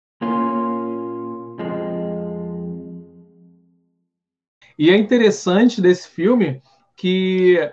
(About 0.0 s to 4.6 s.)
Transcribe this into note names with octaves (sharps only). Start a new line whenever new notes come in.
A#2 A#3 C#4 F4
F2 F3 G#3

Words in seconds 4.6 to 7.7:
E é interessante desse filme que,